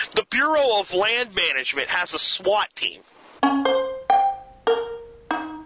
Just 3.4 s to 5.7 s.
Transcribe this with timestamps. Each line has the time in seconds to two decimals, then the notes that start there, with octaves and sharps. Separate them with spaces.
3.43 C#4
3.65 C5
4.10 G5
4.67 A#4
5.31 D#4